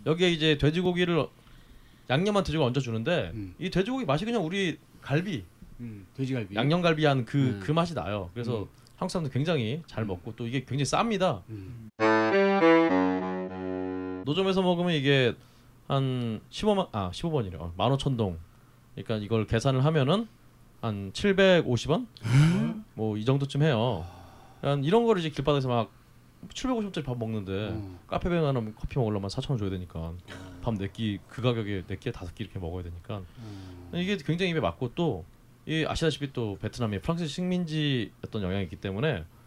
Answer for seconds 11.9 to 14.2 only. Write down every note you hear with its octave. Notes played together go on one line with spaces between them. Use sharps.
A2
G3
E3
F#2
F#2
F#2